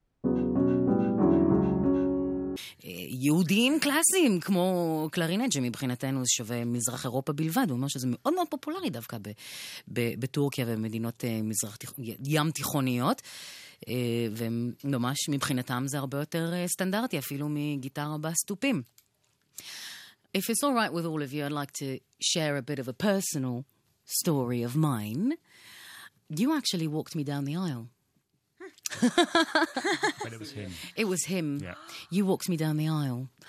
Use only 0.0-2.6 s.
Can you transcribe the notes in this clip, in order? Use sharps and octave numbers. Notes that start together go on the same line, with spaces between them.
E2 C#3 F#3 B3
B2 F#3 C#4 F#4
A2 G3 B3
E2 D3 F#3 C#4 E4
C#2 C#3 F#3
F#3 C#4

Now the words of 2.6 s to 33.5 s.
אה, יהודיים קלאסיים, כמו קלרינט, שמבחינתנו זה שווה מזרח אירופה בלבד. הוא אומר שזה מאוד מאוד פופולרי דווקא ב, ב, בטורקיה ובמדינות אה, מזרח, ים תיכוניות. אה, וממש מבחינתם זה הרבה יותר סטנדרטי, אפילו מגיטרה בסטופים. If it's all right with all of you, I'd like to share a bit of a personal story of mine. You actually walked me down the aisle. But it was him. It was him. Yeah. You walked me down the aisle.